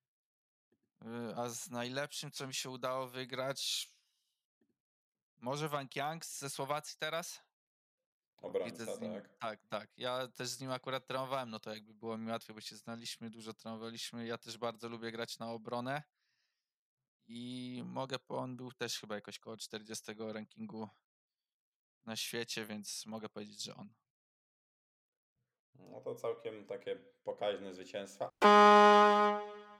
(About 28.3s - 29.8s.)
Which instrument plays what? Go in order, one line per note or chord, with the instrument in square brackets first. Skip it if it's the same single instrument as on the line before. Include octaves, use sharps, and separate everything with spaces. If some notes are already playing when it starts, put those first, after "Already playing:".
[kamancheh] G#3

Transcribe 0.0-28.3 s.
Yy, A z najlepszym, co mi się udało wygrać, może Wang Yang ze Słowacji teraz? Obrońca, tak. tak, tak. Ja też z nim akurat trenowałem, no to jakby było mi łatwiej, bo się znaliśmy, dużo trenowaliśmy. Ja też bardzo lubię grać na obronę i mogę, on był też chyba jakoś koło 40 rankingu na świecie, więc mogę powiedzieć, że on. No to całkiem takie pokaźne zwycięstwa.